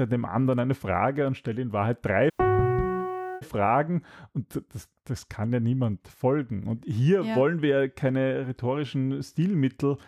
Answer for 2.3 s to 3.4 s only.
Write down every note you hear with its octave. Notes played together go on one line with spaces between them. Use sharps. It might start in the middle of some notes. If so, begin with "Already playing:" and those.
G#2 F#4
B2
F#3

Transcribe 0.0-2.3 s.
dann dem anderen eine Frage und stellt in Wahrheit drei